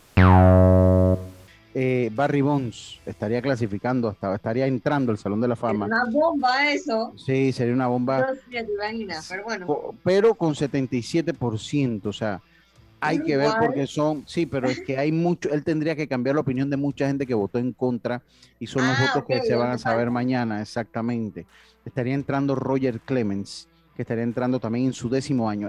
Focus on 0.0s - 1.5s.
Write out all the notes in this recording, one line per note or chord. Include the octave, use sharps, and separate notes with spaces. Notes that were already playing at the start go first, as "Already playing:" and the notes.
F#2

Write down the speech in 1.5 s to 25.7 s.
Eh, Barry Bonds estaría clasificando, hasta estaría entrando al Salón de la Fama. una bomba eso. Sí, sería una bomba, No pero bueno. pero con 77%, o sea, hay que ver porque son, sí, pero es que hay mucho, él tendría que cambiar la opinión de mucha gente que votó en contra y son los Ah, votos que se van a saber mañana, exactamente. Estaría entrando Roger Clemens, que estaría entrando también en su décimo año.